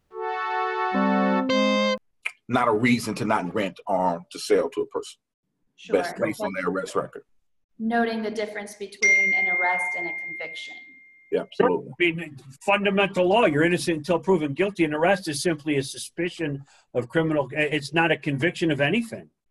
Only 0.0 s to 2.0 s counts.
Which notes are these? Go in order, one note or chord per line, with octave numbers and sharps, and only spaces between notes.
F#4 A4
G3 C4
G#3 C5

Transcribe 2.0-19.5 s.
not a reason to not rent or to sell to a person. Sure. Best based on their arrest record. Noting the difference between an arrest and a conviction. Yeah, absolutely. I mean, fundamental law, you're innocent until proven guilty. An arrest is simply a suspicion of criminal, it's not a conviction of anything.